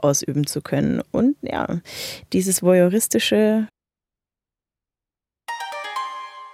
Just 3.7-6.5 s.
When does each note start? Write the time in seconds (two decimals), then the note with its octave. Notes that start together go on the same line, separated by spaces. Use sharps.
5.48 A#5
5.60 G5
5.72 D5
5.84 G#4
5.96 C6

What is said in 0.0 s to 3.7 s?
ausüben zu können. Und ja, dieses Voyeuristische